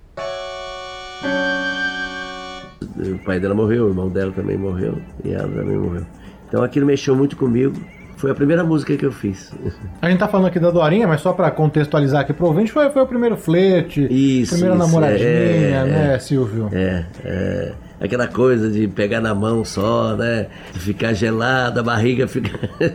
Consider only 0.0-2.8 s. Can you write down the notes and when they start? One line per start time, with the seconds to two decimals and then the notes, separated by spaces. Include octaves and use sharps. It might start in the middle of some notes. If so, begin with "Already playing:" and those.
0.17 F#4 C#5 D5 E5 G#5 C#6
1.23 F#3 C#4 D4 G6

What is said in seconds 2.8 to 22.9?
O pai dela morreu, o irmão dela também morreu, e ela também morreu. Então aquilo mexeu muito comigo. Foi a primeira música que eu fiz. A gente tá falando aqui da Dorinha, mas só para contextualizar aqui pro ouvinte, foi, foi o primeiro flerte, isso, primeira isso, namoradinha, é, né, é, Silvio? É, é. Aquela coisa de pegar na mão só, né? Ficar gelada, a barriga fica.